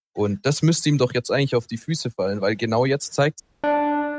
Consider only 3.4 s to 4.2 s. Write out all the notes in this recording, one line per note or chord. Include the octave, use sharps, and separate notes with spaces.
D4